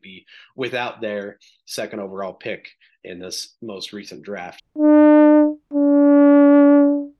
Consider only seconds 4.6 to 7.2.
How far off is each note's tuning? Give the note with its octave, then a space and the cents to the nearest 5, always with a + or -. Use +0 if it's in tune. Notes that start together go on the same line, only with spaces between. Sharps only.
D4 +40
D4 -40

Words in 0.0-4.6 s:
be without their second overall pick in this most recent draft.